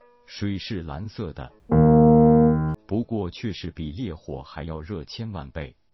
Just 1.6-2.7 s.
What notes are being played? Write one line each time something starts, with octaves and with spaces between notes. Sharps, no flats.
D#2 A#3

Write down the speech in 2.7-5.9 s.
不过，却是比烈火还要热千万倍。